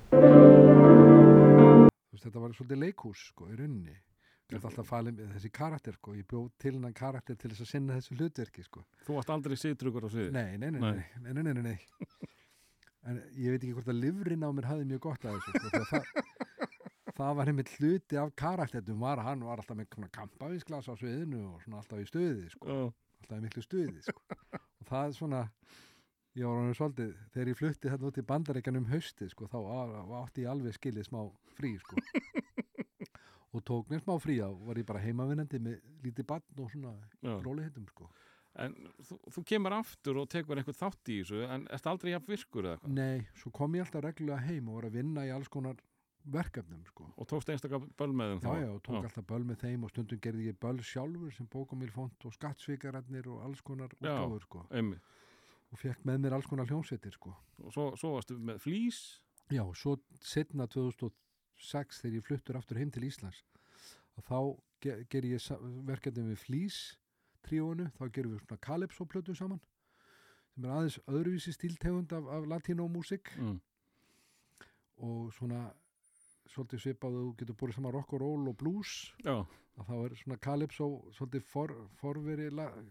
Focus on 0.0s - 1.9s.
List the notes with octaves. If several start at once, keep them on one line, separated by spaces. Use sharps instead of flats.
D3 C4
D4
G3 C4
D3
D4
A#3
E4
D3 D4
G3
D3
A#3